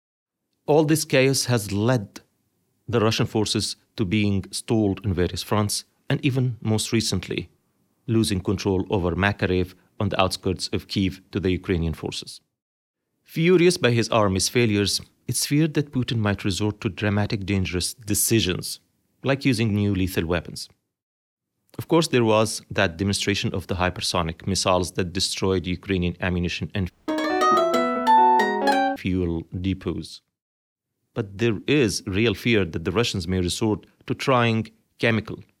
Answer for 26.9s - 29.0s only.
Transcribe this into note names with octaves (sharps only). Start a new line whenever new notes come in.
D#4 C#5
C#5
D5
F#4
D#5
F3
E5
B3 E5
B3
A5
F#4
G#3 A#5
C#4
G#5
G5